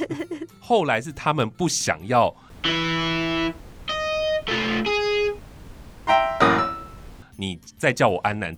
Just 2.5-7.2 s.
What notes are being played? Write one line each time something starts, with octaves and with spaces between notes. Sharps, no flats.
E3 E4
D#5
A3 F4
G#4
E5 G5 A#5 C6
A1 F#2 A2 A#3 D#6
E6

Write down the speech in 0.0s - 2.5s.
后来是他们不想要